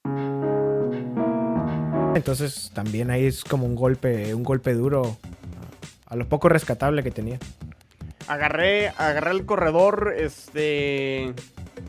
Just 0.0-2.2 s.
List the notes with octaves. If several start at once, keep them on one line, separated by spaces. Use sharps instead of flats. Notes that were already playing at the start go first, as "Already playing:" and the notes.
C#3
G#3 D#4
B2
A#3 E4
D#2
D#3 F#3 C#4 E4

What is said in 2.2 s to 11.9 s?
Entonces también ahí es como un golpe, un golpe duro a, a lo poco rescatable que tenía. Agarré, agarré el corredor, este.